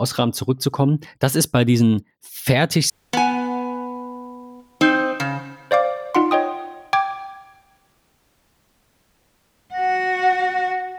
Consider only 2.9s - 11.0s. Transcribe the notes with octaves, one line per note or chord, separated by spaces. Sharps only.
B3 G#5
C4 D#4
C#3
C5 D5 F5 D6
D#4 F4 F#5 C6
C#5 D#5 G5 D#6
G5 D6 G#6
F#4 F#5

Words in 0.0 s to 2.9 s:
Osram zurückzukommen, das ist bei diesen fertig